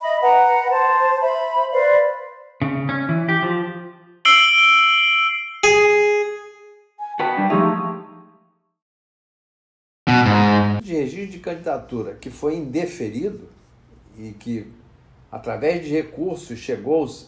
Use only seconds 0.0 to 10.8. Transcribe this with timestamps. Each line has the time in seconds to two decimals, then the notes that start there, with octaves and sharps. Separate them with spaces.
0.01 D#5 E5 B5
0.22 B4 F#5 A#5
0.70 C5 A5
1.20 C5 E5 B5
1.73 B4 C5 D5 F5
2.62 C#3
2.89 C#4
3.09 E3
3.29 G4
3.43 F3
4.25 E6 C7 D7 F#7 G7
5.64 G#4
6.99 G#5
7.19 F#4 B4 G5 A5
7.37 G3 D4
7.50 F3 G#3 A3 D#4 G4
10.08 B2
10.26 G#2